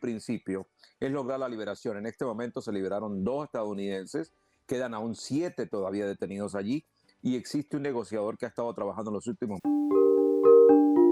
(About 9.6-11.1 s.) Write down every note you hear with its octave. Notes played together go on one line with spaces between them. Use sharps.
D4
G4 A#4
D4
G4 A#4
D4
F4